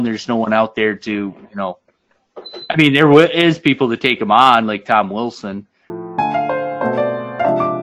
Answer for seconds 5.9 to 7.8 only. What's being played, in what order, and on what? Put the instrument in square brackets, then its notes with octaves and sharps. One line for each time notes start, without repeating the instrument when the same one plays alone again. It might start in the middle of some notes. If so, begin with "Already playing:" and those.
Already playing: [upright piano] A2 F3 A3
D3 A3 D4 G#5
F5
C5
B2 A3 C4 C5
D5
F5
C3 F3 G#3 D4 E5
D6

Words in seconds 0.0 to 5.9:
There's no one out there to, you know, I mean, there is people to take him on, like Tom Wilson,